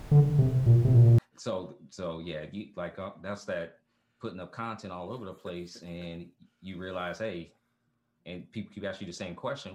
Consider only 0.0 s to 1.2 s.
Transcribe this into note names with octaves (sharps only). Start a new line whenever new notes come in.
D3
C3
A#2
C3
A#2